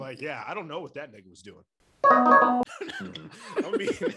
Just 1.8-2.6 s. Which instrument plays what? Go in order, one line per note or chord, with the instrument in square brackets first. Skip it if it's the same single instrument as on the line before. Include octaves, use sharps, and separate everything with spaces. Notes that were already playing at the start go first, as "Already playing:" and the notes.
[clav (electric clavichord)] C#5
B3 D#5
D#4
C#5
B3